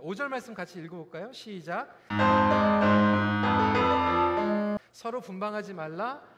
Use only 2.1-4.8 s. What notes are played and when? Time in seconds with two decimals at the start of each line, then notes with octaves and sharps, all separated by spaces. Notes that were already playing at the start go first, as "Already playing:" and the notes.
Already playing: G#2
2.19 F2 C5
2.50 G#3 D5
2.81 G#2 C5
3.13 G#2
3.43 F2 B4
3.59 A4
3.74 F2 B4
3.90 D5
4.06 F3
4.37 G#3